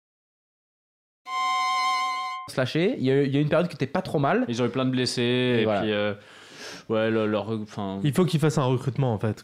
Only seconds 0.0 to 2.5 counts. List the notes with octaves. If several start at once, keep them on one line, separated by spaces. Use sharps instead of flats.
F#5 C6